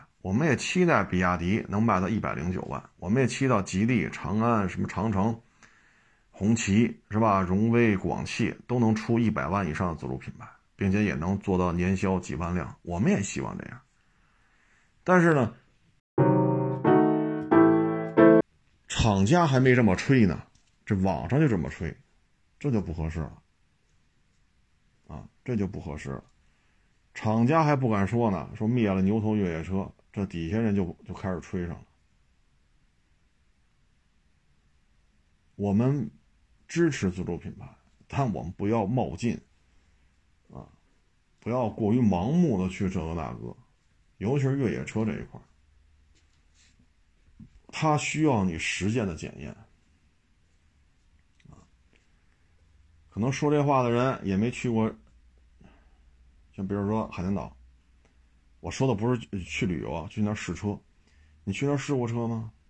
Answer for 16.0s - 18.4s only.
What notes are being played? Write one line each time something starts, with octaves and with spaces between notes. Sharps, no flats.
C3 D#3 F#3
D#3 A3 D#4 F#4
A2 E3 A3 E4 G4
E3 A3 E4 A4 C5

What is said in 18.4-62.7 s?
厂家还没这么吹呢，这网上就这么吹，这就不合适了，啊，这就不合适了。厂家还不敢说呢，说灭了牛头越野车，这底下人就就开始吹上了。我们支持自主品牌，但我们不要冒进，啊，不要过于盲目的去这个那个，尤其是越野车这一块它需要你实践的检验，啊，可能说这话的人也没去过，像比如说海南岛，我说的不是去旅游啊，去那儿试车，你去那儿试过车吗？